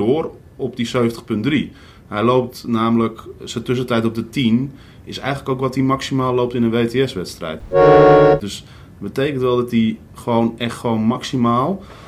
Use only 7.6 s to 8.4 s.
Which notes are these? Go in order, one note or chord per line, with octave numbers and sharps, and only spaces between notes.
D3 D#3 F#4 A#4 C#5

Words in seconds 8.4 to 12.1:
Dus dat betekent wel dat hij gewoon echt gewoon maximaal